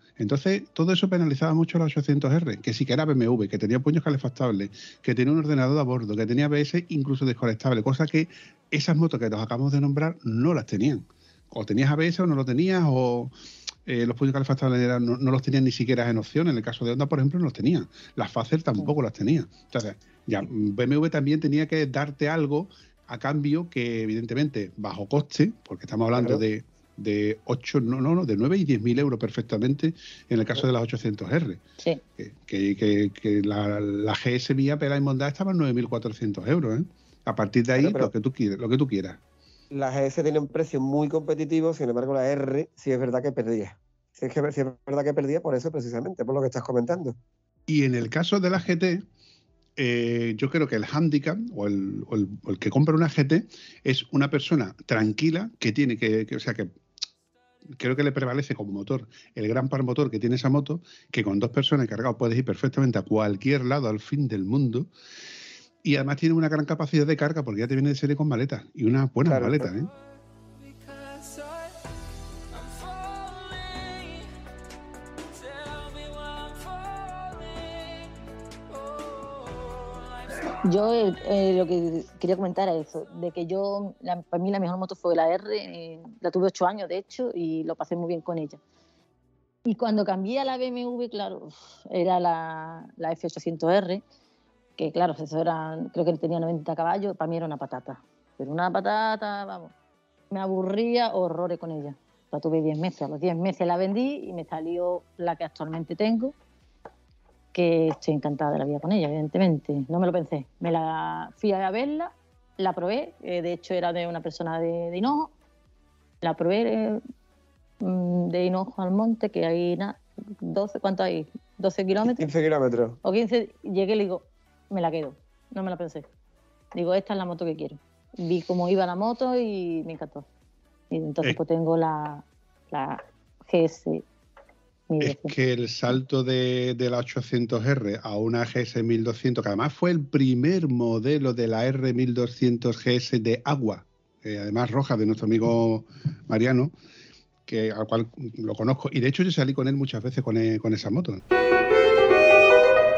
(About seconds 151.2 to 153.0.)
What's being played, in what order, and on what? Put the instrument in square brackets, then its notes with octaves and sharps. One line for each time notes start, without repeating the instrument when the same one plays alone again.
[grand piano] F#4 [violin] B4
[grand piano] F#4
[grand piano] A4 [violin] C5
[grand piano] A4
G4
[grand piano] F#4 [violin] D#5
[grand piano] G4
B4
C5
D#5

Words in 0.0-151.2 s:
Entonces, todo eso penalizaba mucho a la 800R, que sí que era BMW, que tenía puños calefactables, que tenía un ordenador a bordo, que tenía ABS incluso desconectable, cosa que esas motos que nos acabamos de nombrar no las tenían. O tenías ABS o no lo tenías, o eh, los puños calefactables no, no los tenían ni siquiera en opción. En el caso de Honda, por ejemplo, no los tenían. Las Facer tampoco las tenía. Entonces, ya BMW también tenía que darte algo a cambio que, evidentemente, bajo coste, porque estamos hablando de, de 8, no, no, no, de 9 y 10 mil euros perfectamente en el caso de las 800R. Sí. Que, que, que la, la, GS mía Pela y Mondá estaba en 9.400 euros. ¿eh? A partir de ahí, pero, pero, lo, que tú quieras, lo que tú quieras. La GS tiene un precio muy competitivo, sin embargo, la R sí es verdad que perdía. Sí es, que, sí es verdad que perdía por eso precisamente, por lo que estás comentando. Y en el caso de la GT, eh, yo creo que el handicap o el, o, el, o el, que compra una GT es una persona tranquila que tiene que, que, o sea, que creo que le prevalece como motor el gran par motor que tiene esa moto, que con dos personas cargadas puedes ir perfectamente a cualquier lado al fin del mundo. Y además tiene una gran capacidad de carga porque ya te viene de serie con maletas y una buena claro, maleta, ¿eh? Yo eh, eh, lo que quería comentar es eso, de que yo, la, para mí la mejor moto fue la R, eh, la tuve ocho años de hecho y lo pasé muy bien con ella. Y cuando cambié a la BMW, claro, era la, la F800R, que claro, eso era, creo que tenía 90 caballos, para mí era una patata. Pero una patata, vamos, me aburría horrores con ella. La tuve 10 meses, a los 10 meses la vendí y me salió la que actualmente tengo, que estoy encantada de la vida con ella, evidentemente. No me lo pensé. Me la fui a verla, la probé, eh, de hecho era de una persona de, de Hinojo, la probé eh, de Hinojo al monte, que hay nada, 12, ¿cuánto hay? 12 kilómetros. 15 kilómetros. O 15, llegué y le digo, me la quedo, no me la pensé. Digo, esta es la moto que quiero. Vi cómo iba la moto y me encantó. Y entonces eh. pues tengo la, la GS es que el salto de, de, la 800R a una GS 1200, que además fue el primer modelo de la R1200 GS de agua, eh, además roja, de nuestro amigo Mariano, que, al cual lo conozco. Y de hecho yo salí con él muchas veces con, e, con esa moto.